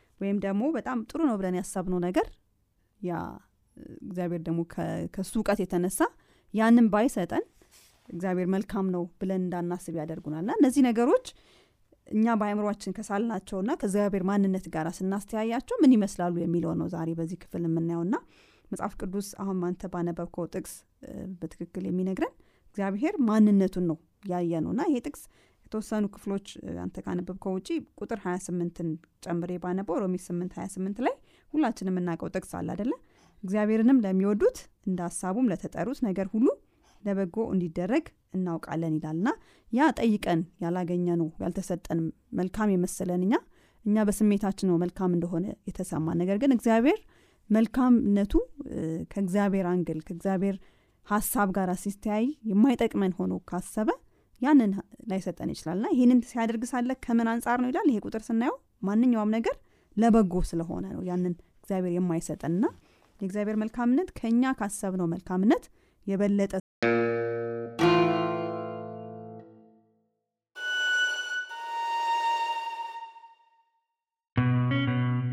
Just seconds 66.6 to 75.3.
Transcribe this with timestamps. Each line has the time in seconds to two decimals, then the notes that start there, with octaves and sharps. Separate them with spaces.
66.83 A#2
67.79 A2 E3 F4
70.61 F#6
71.56 A#5
74.37 B2
74.71 C#4
74.87 B2